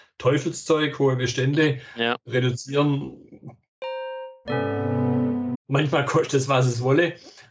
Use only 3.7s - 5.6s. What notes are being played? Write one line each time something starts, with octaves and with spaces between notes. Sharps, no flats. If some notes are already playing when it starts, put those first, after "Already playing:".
C5 A#5
G#2 C3 B3 C#4 A4 D5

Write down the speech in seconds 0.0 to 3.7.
Teufelszeug, hohe Bestände ja. reduzieren.